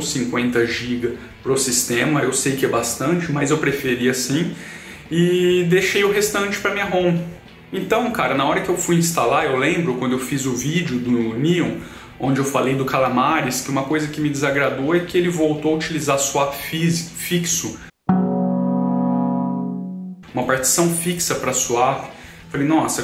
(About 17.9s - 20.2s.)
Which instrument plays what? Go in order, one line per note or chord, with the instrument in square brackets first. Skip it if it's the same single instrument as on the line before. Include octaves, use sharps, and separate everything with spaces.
[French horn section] C#3 B3 [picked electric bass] F#3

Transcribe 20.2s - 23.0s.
uma partição fixa para swap. Falei, nossa,